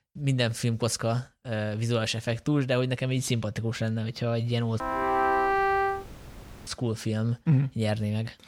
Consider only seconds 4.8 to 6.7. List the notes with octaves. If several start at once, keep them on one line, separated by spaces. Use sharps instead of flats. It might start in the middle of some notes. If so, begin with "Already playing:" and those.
Already playing: C4 E4
G4